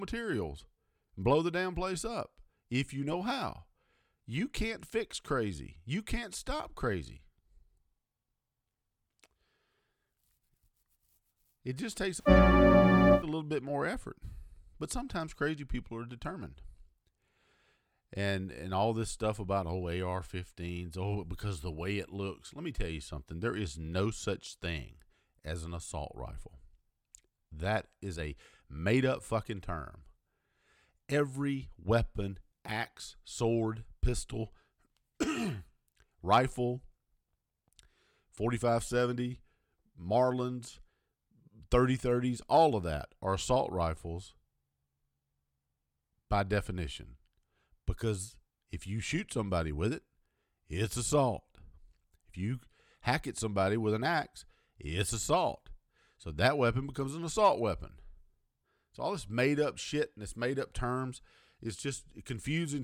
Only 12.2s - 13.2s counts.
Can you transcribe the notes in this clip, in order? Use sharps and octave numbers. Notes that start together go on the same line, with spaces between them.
A#1 F#3 C#4 D5